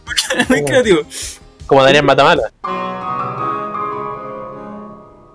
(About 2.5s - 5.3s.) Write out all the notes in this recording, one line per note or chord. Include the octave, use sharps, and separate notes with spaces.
E2 B2 F#3 C6 D6
E2 B2 F#3 C#6 D#6
D6 E6
C#3 E3 G#3 C#6 D#6
C#3 E3 G#3 C6 D6
B5 C#6
C#3 F3 G#3
C#3 F3 G#3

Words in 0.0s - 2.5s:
muy creativo. como Daniel Matamala.